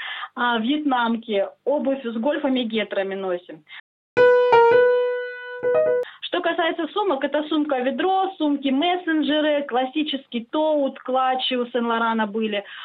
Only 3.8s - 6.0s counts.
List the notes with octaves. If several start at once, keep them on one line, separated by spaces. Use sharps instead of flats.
B4
A#4
B4
B4
D#5
B4